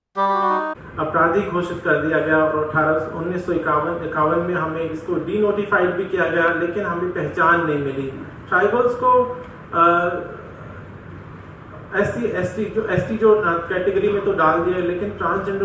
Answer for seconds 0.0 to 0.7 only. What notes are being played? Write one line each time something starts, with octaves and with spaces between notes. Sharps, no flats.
G3 G4
F#4 G4
F#4
D#4